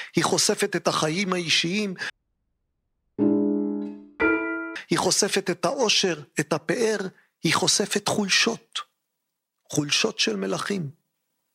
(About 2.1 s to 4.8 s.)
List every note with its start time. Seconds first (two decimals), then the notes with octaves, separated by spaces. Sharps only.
3.18 G#3 D4 E4 F4
4.20 E4 A4 F6 B6 D7